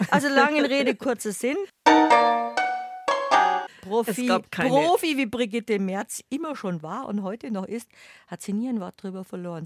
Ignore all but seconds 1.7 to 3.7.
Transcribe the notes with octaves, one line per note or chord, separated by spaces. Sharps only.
D#4 A#4 F#5 A5
A#3 D5
F#5
C#5 C6
F#3 D4 G4 G#4